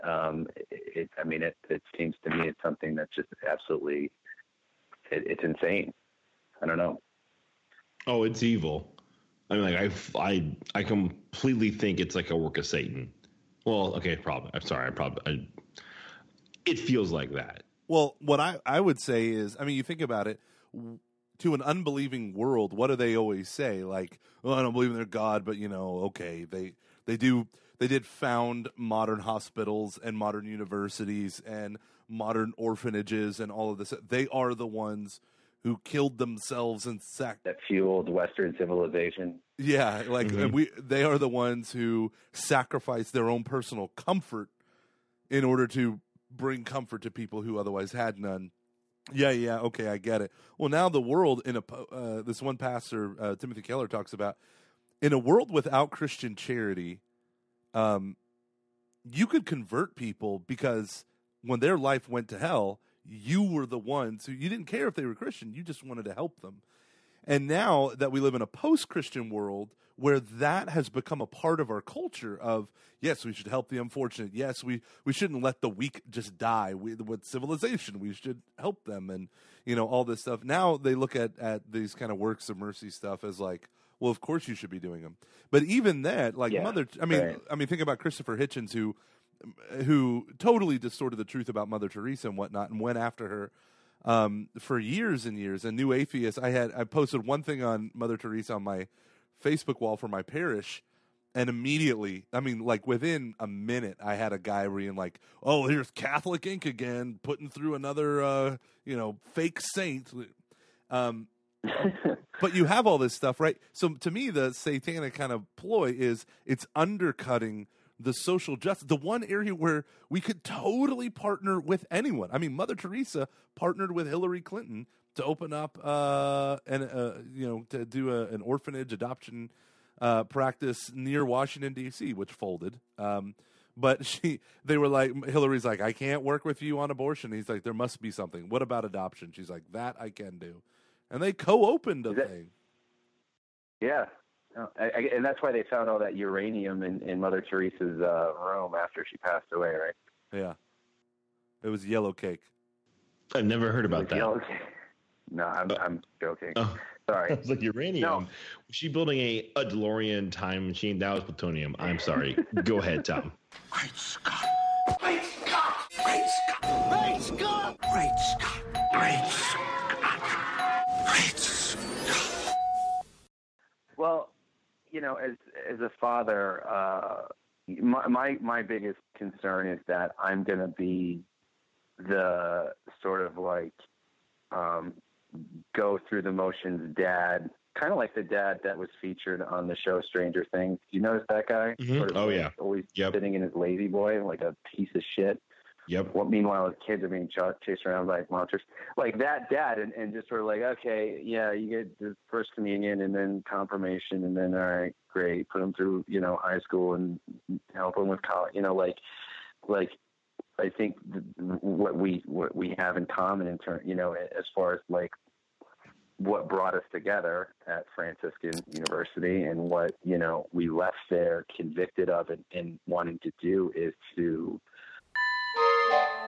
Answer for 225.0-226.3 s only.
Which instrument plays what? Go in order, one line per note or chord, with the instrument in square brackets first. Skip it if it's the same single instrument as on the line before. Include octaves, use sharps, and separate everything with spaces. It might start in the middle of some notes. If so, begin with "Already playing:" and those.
[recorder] B5 [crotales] A6
[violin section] A#4 C#5 C6 [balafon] A#5 [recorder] D#6
[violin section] A3 [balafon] D5 F#5 G5